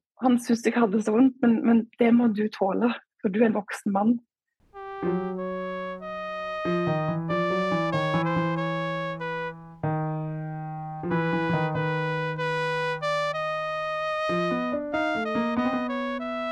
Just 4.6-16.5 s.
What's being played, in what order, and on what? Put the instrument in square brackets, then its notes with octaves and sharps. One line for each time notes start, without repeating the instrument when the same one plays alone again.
[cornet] G4
[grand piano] F3
F#3
[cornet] C#5
D#5
[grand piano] F3
D#3
E3
[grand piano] F3 [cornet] D5
[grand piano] F#3
E3
[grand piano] D#3 [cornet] C#5
[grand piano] E3
[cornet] C5
[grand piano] E3
[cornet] C#5
B4
[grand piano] D#3
F3
[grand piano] E3 [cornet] B4
[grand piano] E3
E3
D#3
[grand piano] D#3 [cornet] B4
[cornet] B4
D5
D#5
[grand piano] F3
B3
D4
[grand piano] D#4 [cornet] F5
[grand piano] A3
[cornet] D#5
[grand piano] A#3
[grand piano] B3 [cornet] D#5
[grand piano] C4
B3
[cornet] C#5
E5